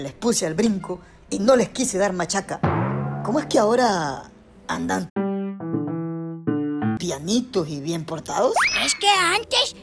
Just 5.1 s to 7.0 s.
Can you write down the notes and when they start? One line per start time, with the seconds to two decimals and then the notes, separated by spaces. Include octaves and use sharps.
5.16 G3
5.60 E3
5.73 D3
5.87 E3
6.47 D3
6.82 A2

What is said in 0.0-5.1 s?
les puse al brinco y no les quise dar machaca. ¿Cómo es que ahora andan